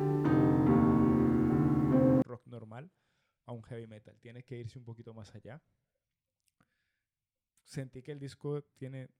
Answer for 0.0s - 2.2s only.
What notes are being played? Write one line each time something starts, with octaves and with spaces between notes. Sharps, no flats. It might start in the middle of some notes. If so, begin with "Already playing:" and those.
Already playing: D3 F3 G4 A4
F1 D#4
D#2
F3
D3
F1 C4